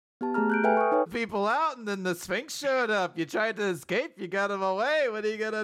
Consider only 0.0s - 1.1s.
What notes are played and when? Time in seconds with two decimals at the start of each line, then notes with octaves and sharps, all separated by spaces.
0.21 B3 G4 A5
0.34 A3 G4 G#4 A#5 F6
0.50 F#6 G6 D7
0.64 A4 B4 E5 G5 G#5 F6
0.77 C#6 D#6
0.92 D#4 B4 C#5 G5